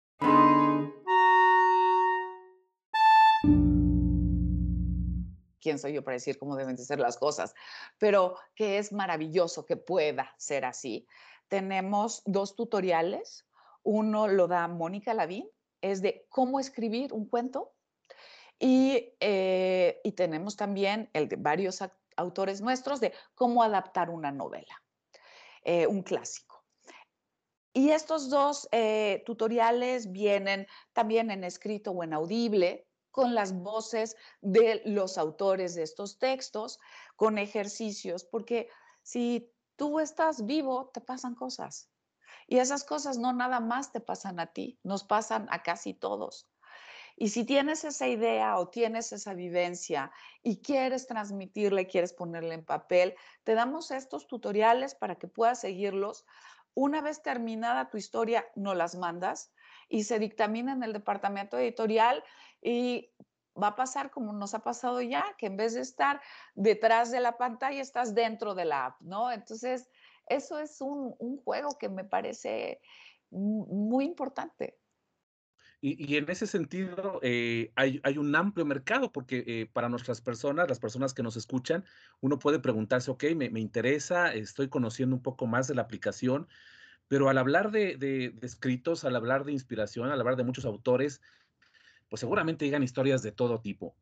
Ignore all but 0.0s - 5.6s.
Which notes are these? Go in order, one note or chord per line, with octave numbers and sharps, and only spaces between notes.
D3 B3 D#4 G#4 B5 C6
F#4 A#5
A5
B1 F2 A2 D4